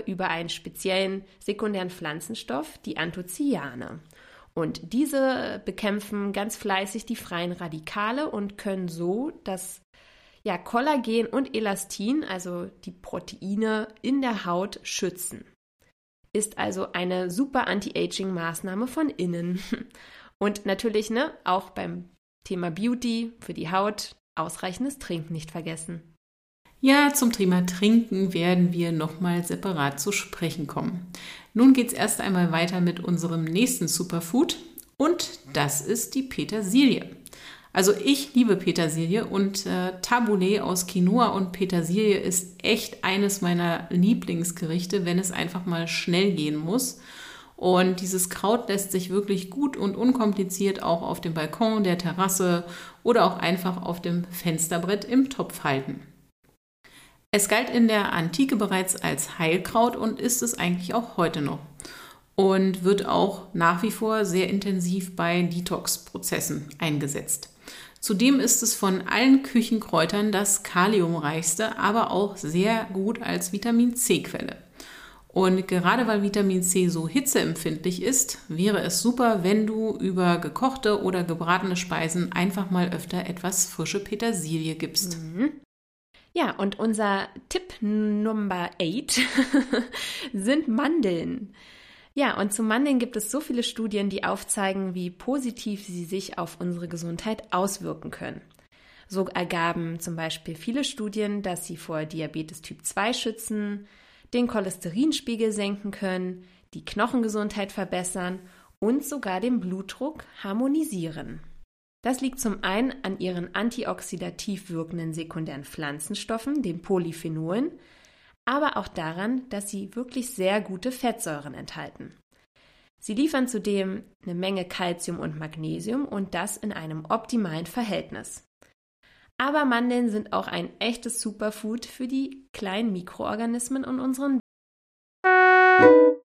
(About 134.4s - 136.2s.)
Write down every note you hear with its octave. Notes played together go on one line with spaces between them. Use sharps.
F#4
D4 D#4 B4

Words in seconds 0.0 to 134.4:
über einen speziellen sekundären Pflanzenstoff, die Anthocyane. Und diese bekämpfen ganz fleißig die freien Radikale und können so das ja, Kollagen und Elastin, also die Proteine in der Haut, schützen ist also eine super Anti-Aging-Maßnahme von innen. Und natürlich, ne, auch beim Thema Beauty für die Haut ausreichendes Trinken nicht vergessen. Ja, zum Thema Trinken werden wir nochmal separat zu sprechen kommen. Nun geht's erst einmal weiter mit unserem nächsten Superfood und das ist die Petersilie. Also ich liebe Petersilie und äh, Tabbouleh aus Quinoa und Petersilie ist echt eines meiner Lieblingsgerichte, wenn es einfach mal schnell gehen muss. Und dieses Kraut lässt sich wirklich gut und unkompliziert auch auf dem Balkon, der Terrasse oder auch einfach auf dem Fensterbrett im Topf halten. Es galt in der Antike bereits als Heilkraut und ist es eigentlich auch heute noch. Und wird auch nach wie vor sehr intensiv bei Detox-Prozessen eingesetzt. Zudem ist es von allen Küchenkräutern das kaliumreichste, aber auch sehr gut als Vitamin C-Quelle. Und gerade weil Vitamin C so hitzeempfindlich ist, wäre es super, wenn du über gekochte oder gebratene Speisen einfach mal öfter etwas frische Petersilie gibst. Mhm. Ja, und unser Tipp Nummer 8 sind Mandeln. Ja, und zu Mandeln gibt es so viele Studien, die aufzeigen, wie positiv sie sich auf unsere Gesundheit auswirken können. So ergaben zum Beispiel viele Studien, dass sie vor Diabetes Typ 2 schützen, den Cholesterinspiegel senken können, die Knochengesundheit verbessern und sogar den Blutdruck harmonisieren. Das liegt zum einen an ihren antioxidativ wirkenden sekundären Pflanzenstoffen, den Polyphenolen, aber auch daran, dass sie wirklich sehr gute Fettsäuren enthalten. Sie liefern zudem eine Menge Calcium und Magnesium und das in einem optimalen Verhältnis. Aber Mandeln sind auch ein echtes Superfood für die kleinen Mikroorganismen in unseren